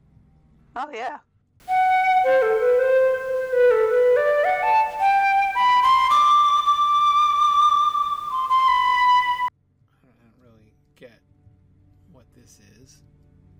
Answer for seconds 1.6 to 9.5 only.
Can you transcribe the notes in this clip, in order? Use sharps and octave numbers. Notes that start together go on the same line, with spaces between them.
F#5
C5
A4
B4
C5
C5
B4
A4
B4
D5
F#5
A5
G5
B5
C6
D6
D6
C6
C6
B5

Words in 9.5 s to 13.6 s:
I don't, I don't really get what this is.